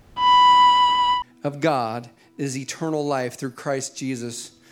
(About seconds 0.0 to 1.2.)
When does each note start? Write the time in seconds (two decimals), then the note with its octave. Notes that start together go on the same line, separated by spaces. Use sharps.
0.20 B5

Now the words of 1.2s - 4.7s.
of God is eternal life through Christ Jesus